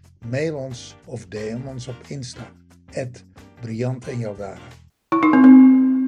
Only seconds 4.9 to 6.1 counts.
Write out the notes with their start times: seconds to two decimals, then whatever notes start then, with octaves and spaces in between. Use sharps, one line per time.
5.12 E4
5.23 D#4
5.33 C4
5.44 C4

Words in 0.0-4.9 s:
Mail ons of DM ons op Insta. Briant en Jouwara.